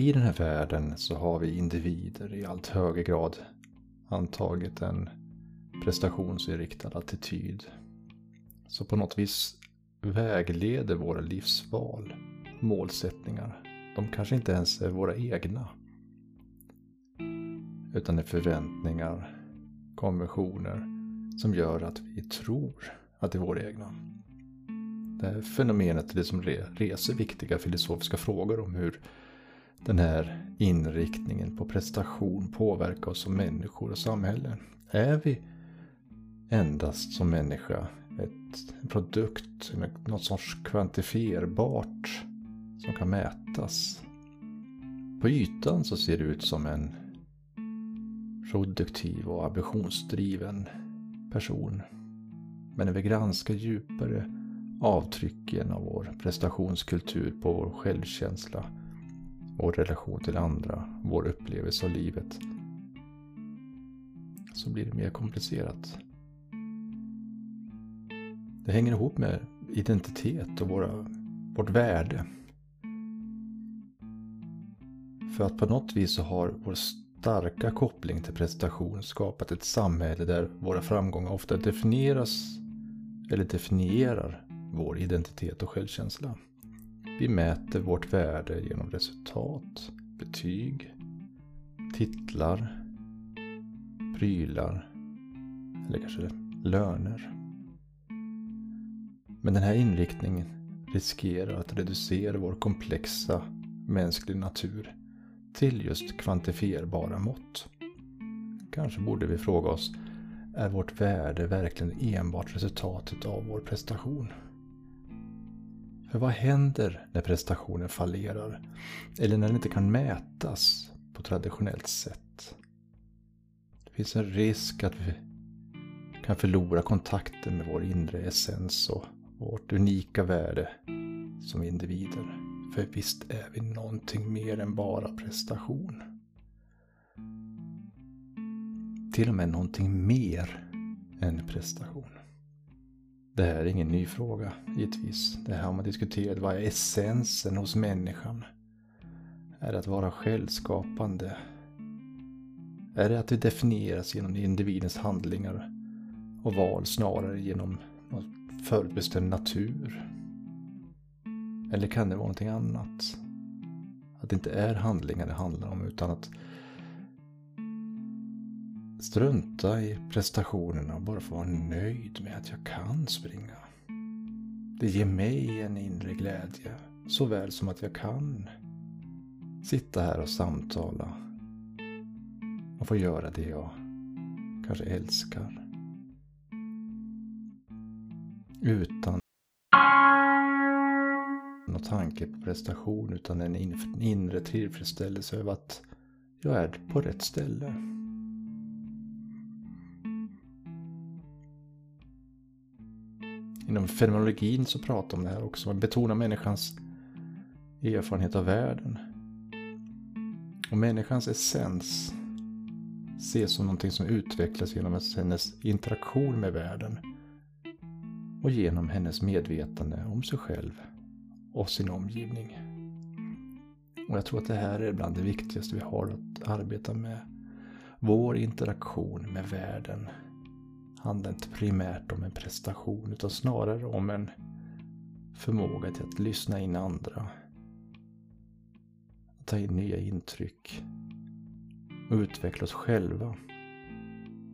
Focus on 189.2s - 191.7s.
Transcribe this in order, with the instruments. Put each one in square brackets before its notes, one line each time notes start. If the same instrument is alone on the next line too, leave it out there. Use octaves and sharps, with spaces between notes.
[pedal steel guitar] C#4 G#5 C6 C#6 F6